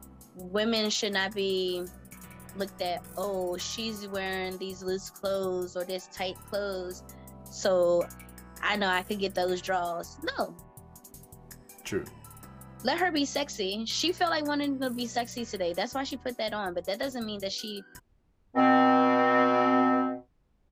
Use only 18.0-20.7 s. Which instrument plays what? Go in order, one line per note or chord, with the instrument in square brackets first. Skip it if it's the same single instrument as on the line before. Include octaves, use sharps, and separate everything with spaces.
[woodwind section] B2 C4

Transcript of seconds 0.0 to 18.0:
women should not be looked at. Oh, she's wearing these loose clothes or this tight clothes, so I know I could get those draws. No, True. Let her be sexy. She felt like wanting to be sexy today. That's why she put that on. But that doesn't mean that she